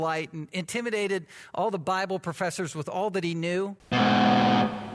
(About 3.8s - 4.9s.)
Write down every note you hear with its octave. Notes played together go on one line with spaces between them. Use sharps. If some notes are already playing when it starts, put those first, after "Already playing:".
G#2 B2